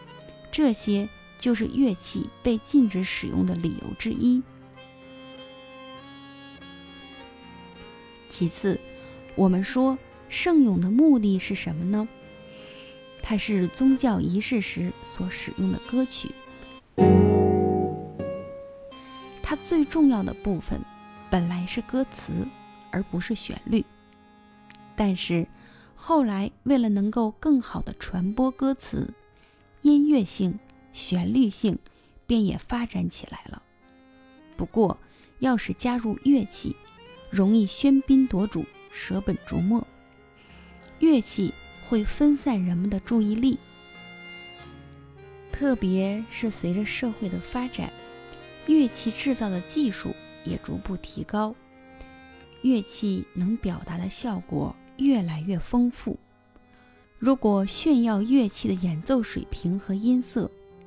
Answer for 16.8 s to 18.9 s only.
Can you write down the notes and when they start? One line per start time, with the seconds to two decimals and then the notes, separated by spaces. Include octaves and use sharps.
16.98 F#2 D#3 G#3 C4 F#4 A#4
18.19 C#5